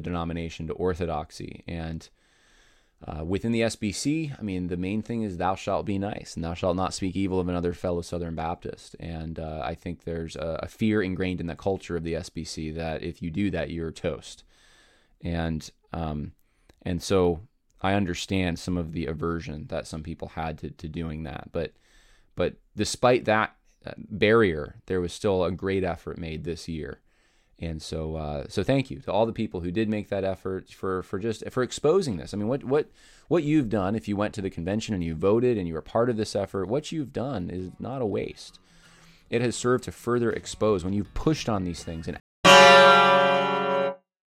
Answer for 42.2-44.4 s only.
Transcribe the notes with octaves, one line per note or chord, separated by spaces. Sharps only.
C#3 F#3 G3